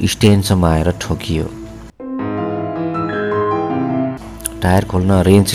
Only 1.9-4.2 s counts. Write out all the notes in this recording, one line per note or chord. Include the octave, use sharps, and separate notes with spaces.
C4
G#2
E3 F5
E4
E3
G#2 E6
G#6
G#3 G6
G#2 C6
E3 G5
C3 F5
C3 E5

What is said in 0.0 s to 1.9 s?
स्ट्यान्डसम्म आएर ठोकियो।